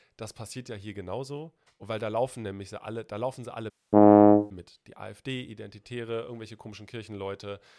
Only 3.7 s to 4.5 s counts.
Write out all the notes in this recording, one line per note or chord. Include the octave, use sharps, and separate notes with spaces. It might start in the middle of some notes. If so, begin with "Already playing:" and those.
G#2